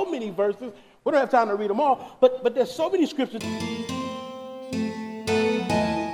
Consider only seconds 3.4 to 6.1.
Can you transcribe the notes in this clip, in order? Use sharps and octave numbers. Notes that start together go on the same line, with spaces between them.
A3 E4
A#3
C4
A3
F#3 A3 B3 A4 B4 F#5
D#2 A3 E4 D#5 G#5 A5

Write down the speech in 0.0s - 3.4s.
many verses. We don't have time to read them all, but, but there's so many scriptures